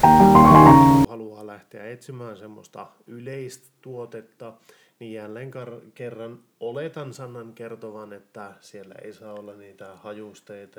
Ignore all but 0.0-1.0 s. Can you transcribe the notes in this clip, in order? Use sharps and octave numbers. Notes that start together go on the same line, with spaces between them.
D#2 G5 A#5
G3
D#2 C6
C#6
D#3 G#5 C6
C#3 A#5 C#6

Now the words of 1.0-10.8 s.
haluaa lähteä etsimään semmoista yleistä tuotetta, niin jälleen kerran oletan Sannan kertovan, että siellä ei saa olla niitä hajusteita